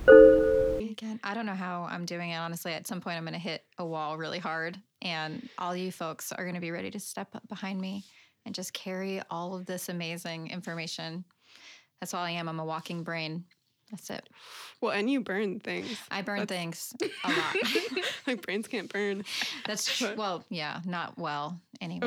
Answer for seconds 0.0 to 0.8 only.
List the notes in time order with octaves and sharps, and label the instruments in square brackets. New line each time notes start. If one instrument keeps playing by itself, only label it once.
[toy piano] D#4 A4 C5